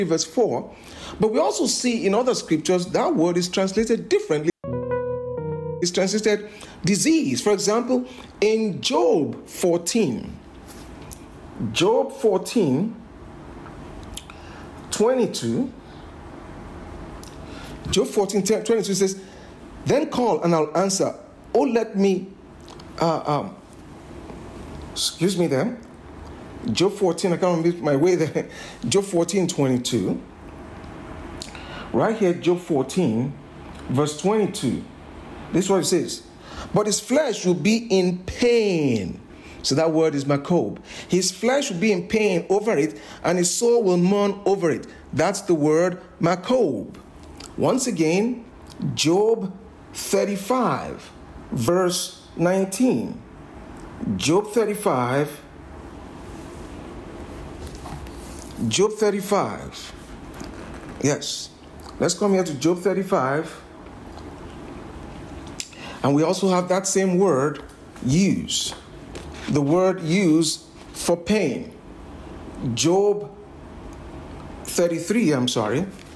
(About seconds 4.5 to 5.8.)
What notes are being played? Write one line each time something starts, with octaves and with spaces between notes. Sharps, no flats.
E2 B2 C#5
B4
C5
B4
F#2 D#3 A#4
A#4
B4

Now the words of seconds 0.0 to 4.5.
verse 4. But we also see in other scriptures that word is translated differently.